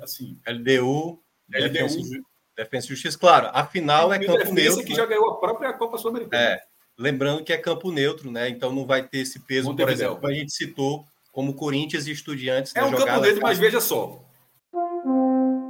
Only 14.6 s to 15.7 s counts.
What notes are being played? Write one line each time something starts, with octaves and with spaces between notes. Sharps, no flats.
F4
C4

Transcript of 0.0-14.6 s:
Assim. LDU, LDU. Defesa e Justiça, claro, a final é campo neutro. que né? já ganhou a própria Copa Sul-Americana. É, lembrando que é campo neutro, né? Então não vai ter esse peso, por exemplo, que a gente citou, como Corinthians e Estudiantes. É um campo neutro, mas veja só.